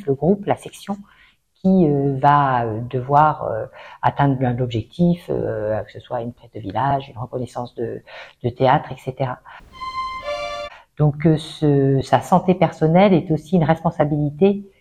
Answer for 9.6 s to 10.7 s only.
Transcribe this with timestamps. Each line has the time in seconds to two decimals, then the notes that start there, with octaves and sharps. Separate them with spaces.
9.77 C6
10.24 D5 F5 D6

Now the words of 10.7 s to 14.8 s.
Donc sa santé personnelle est aussi une responsabilité